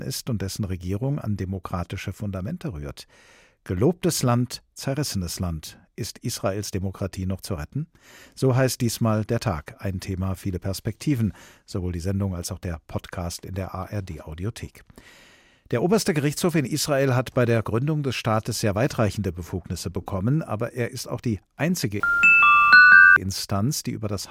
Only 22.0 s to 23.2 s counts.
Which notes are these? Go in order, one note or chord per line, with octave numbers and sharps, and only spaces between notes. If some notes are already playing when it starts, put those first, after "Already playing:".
F6
E7
D6
F#6
G6